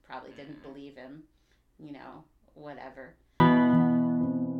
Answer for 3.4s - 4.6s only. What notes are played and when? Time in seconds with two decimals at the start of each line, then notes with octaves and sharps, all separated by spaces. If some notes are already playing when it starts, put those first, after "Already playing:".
Already playing: B2 E3 B3
3.73 E3
4.20 C4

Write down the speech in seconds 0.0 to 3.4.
Probably didn't Mhm. believe him, you know, whatever.